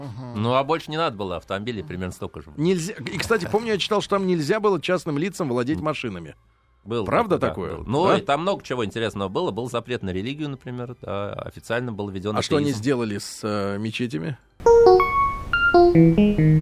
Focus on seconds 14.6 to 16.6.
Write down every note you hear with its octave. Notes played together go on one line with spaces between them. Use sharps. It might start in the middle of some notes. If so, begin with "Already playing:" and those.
A#4
F#4
C#6
F6
F4
E3
G#3
D#3